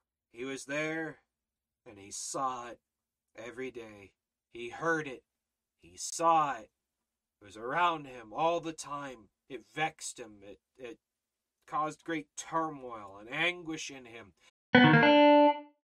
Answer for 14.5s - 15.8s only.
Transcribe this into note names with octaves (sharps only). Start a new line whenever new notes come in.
B3
D#3
A#3
D4